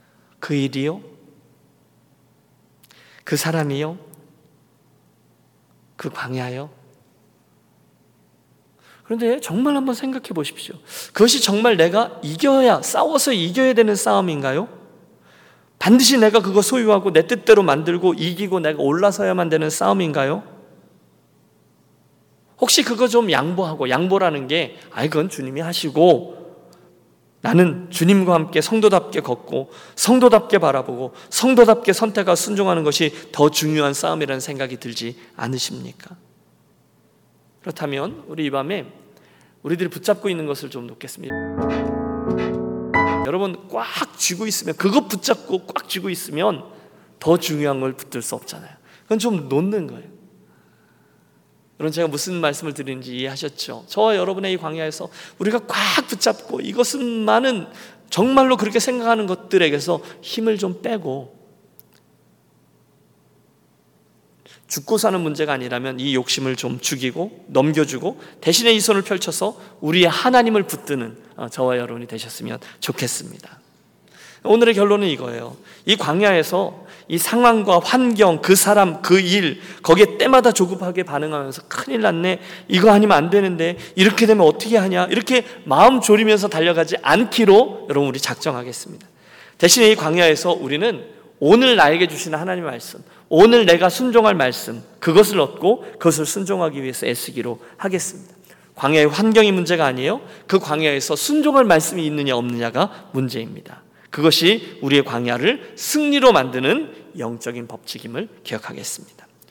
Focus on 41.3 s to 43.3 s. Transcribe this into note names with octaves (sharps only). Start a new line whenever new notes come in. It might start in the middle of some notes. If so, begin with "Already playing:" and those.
Already playing: F#2 E3 A3 A6
E2 C#3 E3 A3
B2 F#3 A3
F#2 E3 A3 B5 B6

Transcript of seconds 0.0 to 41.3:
그 일이요? 그 사람이요? 그 광야요? 그런데 정말 한번 생각해 보십시오. 그것이 정말 내가 이겨야, 싸워서 이겨야 되는 싸움인가요? 반드시 내가 그거 소유하고 내 뜻대로 만들고 이기고 내가 올라서야만 되는 싸움인가요? 혹시 그거 좀 양보하고 양보라는 게 아, 이건 주님이 하시고 나는 주님과 함께 성도답게 걷고 성도답게 바라보고 성도답게 선택하고 순종하는 것이 더 중요한 싸움이라는 생각이 들지 않으십니까? 그렇다면 우리 이 밤에 우리들이 붙잡고 있는 것을 좀 놓겠습니다.